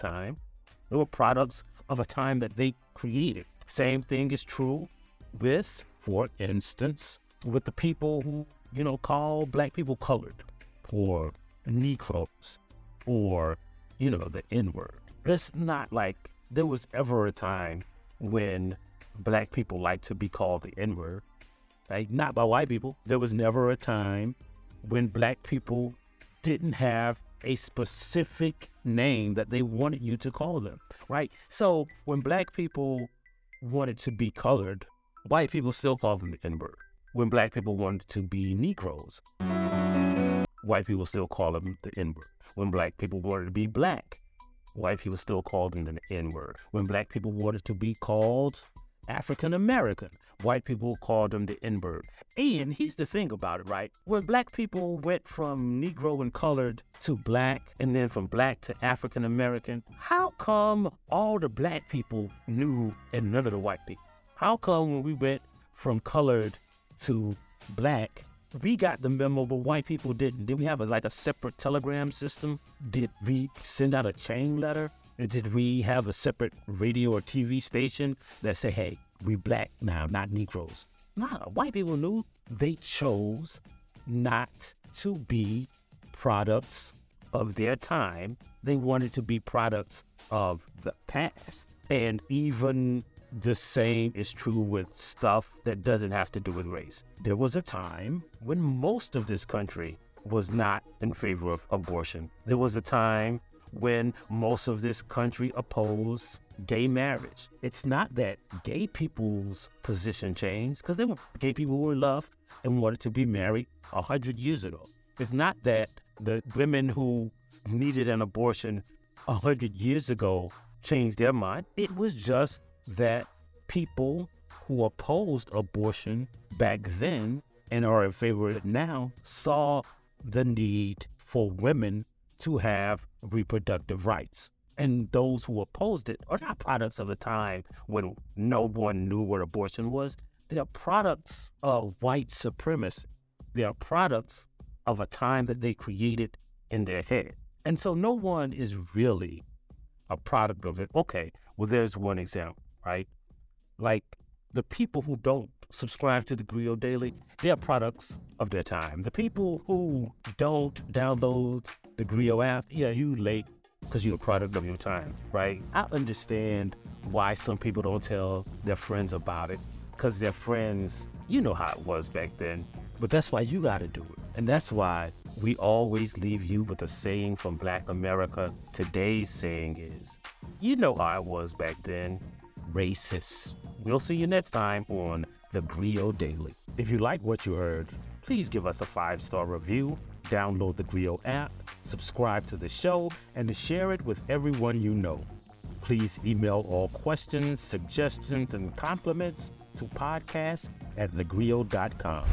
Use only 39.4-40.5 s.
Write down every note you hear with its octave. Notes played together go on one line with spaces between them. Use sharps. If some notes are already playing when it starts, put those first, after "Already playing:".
Already playing: F#2
E4
E4
F#2 D4
C#4
F#2 B3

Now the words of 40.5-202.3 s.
white people still call them the N word. When black people wanted to be black, white people still called them the N word. When black people wanted to be called African American, white people called them the N word. And here's the thing about it, right? When black people went from Negro and colored to black, and then from black to African American, how come all the black people knew and none of the white people? How come when we went from colored to black, we got the memo, but white people didn't? Did we have a, like a separate telegram system? Did we send out a chain letter? Did we have a separate radio or TV station that say, hey, we black now, not Negroes? Nah, white people knew they chose not to be products of their time. They wanted to be products of the past. And even the same is true with stuff that doesn't have to do with race. There was a time when most of this country was not in favor of abortion. There was a time when most of this country opposed gay marriage. It's not that gay people's position changed, because there were gay people who were loved and wanted to be married a hundred years ago. It's not that the women who needed an abortion a hundred years ago changed their mind. It was just that people who opposed abortion back then and are in favor of it now saw the need for women to have reproductive rights. And those who opposed it are not products of a time when no one knew what abortion was. They are products of white supremacy. They are products of a time that they created in their head. And so no one is really a product of it. Okay, well, there's one example, right? Like the people who don't subscribe to the Grio Daily, they're products of their time. The people who don't download the Grio app, yeah, you late because you're a product of your time, right? I understand why some people don't tell their friends about it because their friends, you know how it was back then. But that's why you got to do it. And that's why we always leave you with a saying from Black America. Today's saying is, you know how it was back then, racist. We'll see you next time on the Grio Daily. If you like what you heard, please give us a five star review, download the Grio app, subscribe to the show, and share it with everyone you know. Please email all questions, suggestions, and compliments to podcast at thegrio.com.